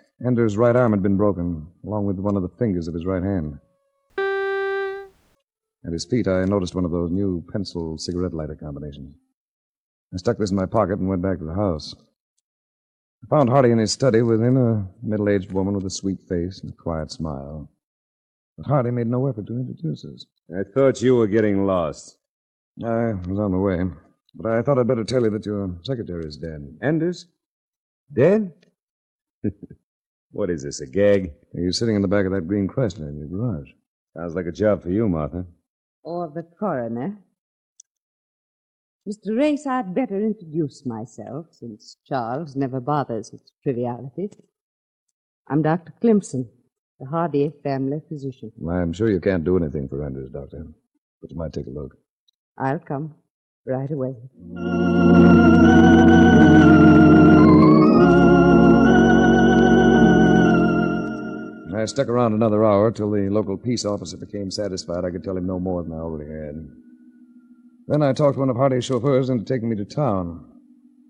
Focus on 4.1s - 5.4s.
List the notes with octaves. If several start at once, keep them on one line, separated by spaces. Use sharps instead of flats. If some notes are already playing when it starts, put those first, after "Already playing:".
G4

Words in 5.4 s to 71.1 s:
At his feet, I noticed one of those new pencil cigarette lighter combinations. I stuck this in my pocket and went back to the house. I found Hardy in his study with him, a middle aged woman with a sweet face and a quiet smile. But Hardy made no effort to introduce us. I thought you were getting lost. I was on the way, but I thought I'd better tell you that your secretary is dead. Enders? Dead? what is this, a gag? He's sitting in the back of that green Chrysler in your garage. Sounds like a job for you, Martha. Or the coroner. Mr. Race, I'd better introduce myself, since Charles never bothers with trivialities. I'm Dr. Clemson, the Hardy family physician. I'm sure you can't do anything for Enders, Doctor, but you might take a look. I'll come right away. I stuck around another hour till the local peace officer became satisfied I could tell him no more than I already had. Then I talked one of Hardy's chauffeurs into taking me to town.